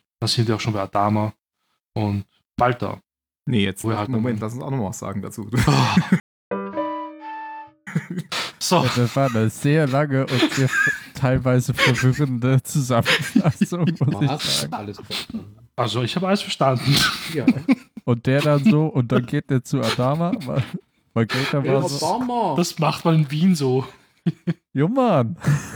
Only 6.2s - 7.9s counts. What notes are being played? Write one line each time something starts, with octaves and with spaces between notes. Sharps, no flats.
G3 B4
D#4 D5 B5
A5